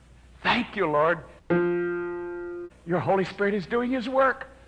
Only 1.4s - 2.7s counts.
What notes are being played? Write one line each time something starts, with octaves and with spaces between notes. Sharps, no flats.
F3